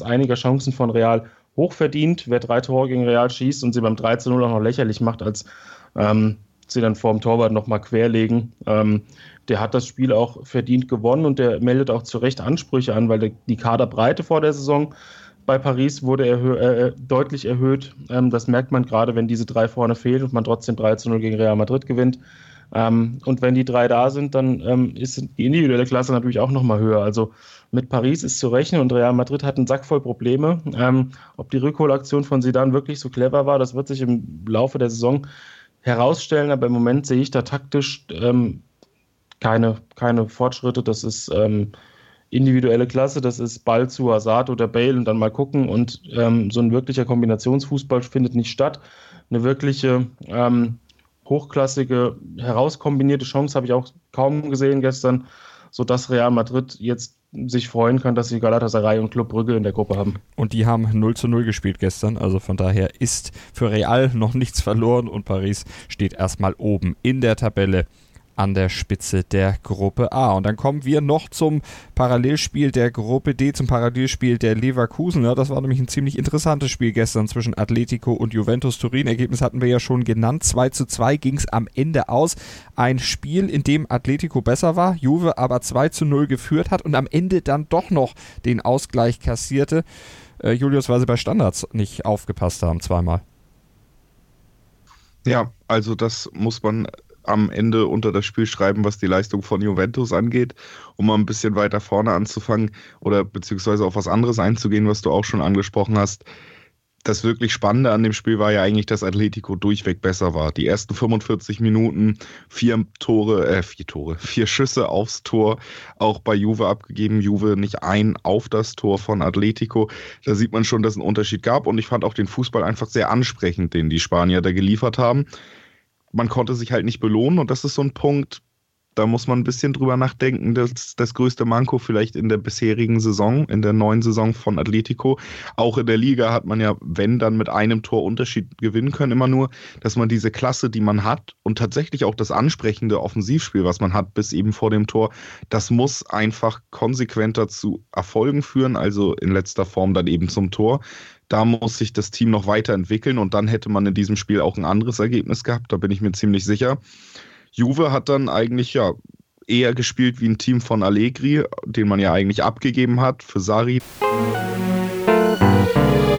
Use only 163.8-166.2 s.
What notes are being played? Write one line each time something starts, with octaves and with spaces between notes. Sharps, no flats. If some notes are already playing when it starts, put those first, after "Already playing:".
A2 A#3 G#4 C5
F#3 F#5
A3 F4 A#4 F#6
G2 A#2 B3 A#4 B4
C2 D3 A#3 G#4 D5